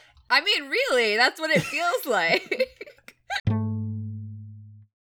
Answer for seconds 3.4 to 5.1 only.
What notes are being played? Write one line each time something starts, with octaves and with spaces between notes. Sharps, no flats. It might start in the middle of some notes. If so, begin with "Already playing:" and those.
G#2 A3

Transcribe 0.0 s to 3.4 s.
I mean, really, that's what it feels like.